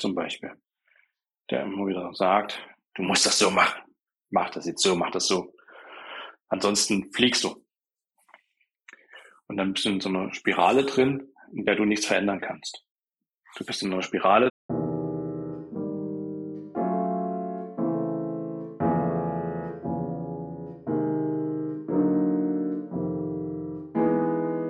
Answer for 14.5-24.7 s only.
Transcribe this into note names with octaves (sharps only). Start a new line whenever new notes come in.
E2 C3 D#3
G#2 D#3 G3
F#3 A3 C#4 F4
C#3 E3 A3 C4
E2 C#3 F3 A3 C#4
E2 C#3 F3
C3 D#3 G#3
D3 F#3 A#3 D#4
F2 C3 D#3
E3 G#3 B3 D#4